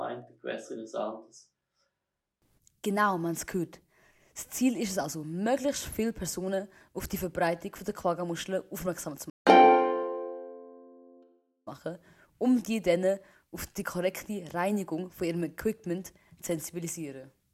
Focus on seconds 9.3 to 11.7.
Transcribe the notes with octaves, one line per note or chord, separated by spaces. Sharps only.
C4 F4 A4 G5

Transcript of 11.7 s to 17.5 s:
machen, um die dann auf die korrekte Reinigung von ihrem Equipment zu sensibilisieren.